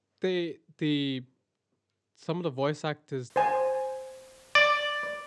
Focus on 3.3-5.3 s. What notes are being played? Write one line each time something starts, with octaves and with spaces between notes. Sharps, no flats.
C5 G#5
D5